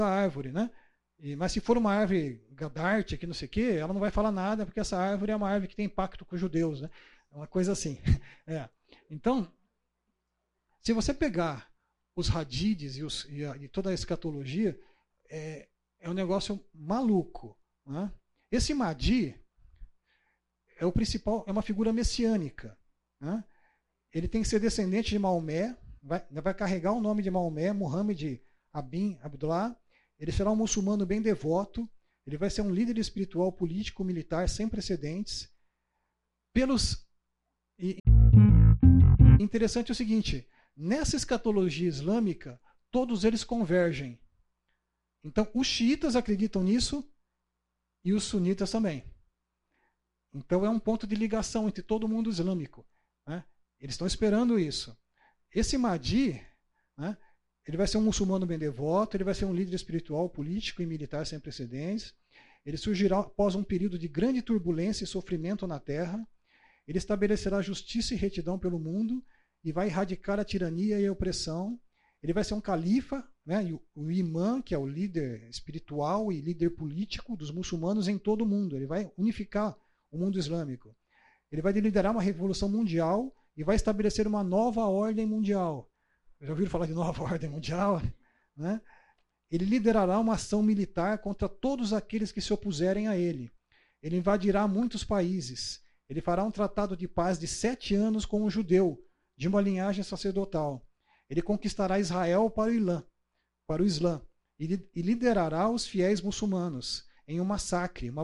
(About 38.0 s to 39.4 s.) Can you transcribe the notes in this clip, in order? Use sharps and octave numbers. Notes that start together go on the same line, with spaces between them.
A1
A2 G#3
A1
E1 F2 C4
F1
B1 A2 C3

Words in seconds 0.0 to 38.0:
da árvore, né? E, mas se for uma árvore gadarte, que não sei o quê, ela não vai falar nada, porque essa árvore é uma árvore que tem impacto com os judeus. Né? É uma coisa assim. É. Então, se você pegar os radides e, os, e, a, e toda a escatologia, é, é um negócio maluco. Né? Esse Madi é o principal, é uma figura messiânica. Né? Ele tem que ser descendente de Maomé, vai, vai carregar o nome de Maomé, Muhammad Abin Abdullah, ele será um muçulmano bem devoto, ele vai ser um líder espiritual, político, militar sem precedentes. Pelos e